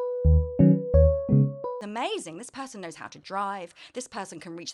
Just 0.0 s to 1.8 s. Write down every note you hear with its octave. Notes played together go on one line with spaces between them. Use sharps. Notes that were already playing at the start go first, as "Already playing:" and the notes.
Already playing: B4
D#2
D#3 F#3 C#4
D#2 C#5
C#3 G#3 B3
B4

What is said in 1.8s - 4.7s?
amazing. This person knows how to drive. This person can reach